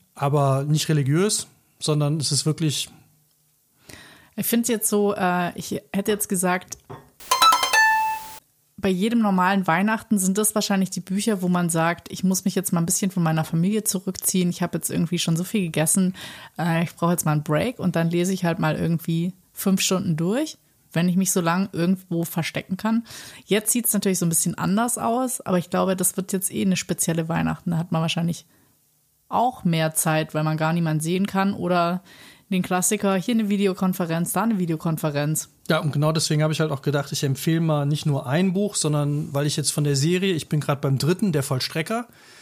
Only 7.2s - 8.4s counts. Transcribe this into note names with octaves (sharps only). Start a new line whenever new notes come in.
C6
E6
C6
C6
A5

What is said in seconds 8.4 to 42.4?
bei jedem normalen Weihnachten sind das wahrscheinlich die Bücher, wo man sagt, ich muss mich jetzt mal ein bisschen von meiner Familie zurückziehen. Ich habe jetzt irgendwie schon so viel gegessen. Äh, ich brauche jetzt mal einen Break und dann lese ich halt mal irgendwie fünf Stunden durch, wenn ich mich so lang irgendwo verstecken kann. Jetzt sieht es natürlich so ein bisschen anders aus, aber ich glaube, das wird jetzt eh eine spezielle Weihnachten. Da hat man wahrscheinlich auch mehr Zeit, weil man gar niemanden sehen kann oder den Klassiker, hier eine Videokonferenz, da eine Videokonferenz. Ja, und genau deswegen habe ich halt auch gedacht, ich empfehle mal nicht nur ein Buch, sondern weil ich jetzt von der Serie, ich bin gerade beim dritten, der Vollstrecker.